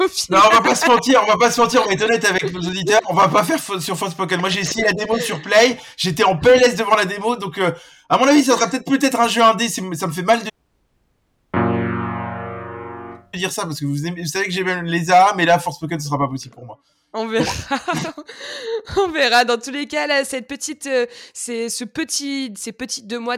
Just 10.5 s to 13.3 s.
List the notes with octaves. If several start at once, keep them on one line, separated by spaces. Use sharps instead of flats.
F#2 A#2